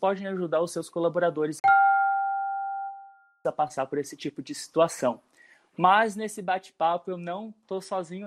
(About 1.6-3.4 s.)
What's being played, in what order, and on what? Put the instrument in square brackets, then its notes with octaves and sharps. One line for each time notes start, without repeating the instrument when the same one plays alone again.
[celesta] G5 F6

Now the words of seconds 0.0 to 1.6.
podem ajudar os seus colaboradores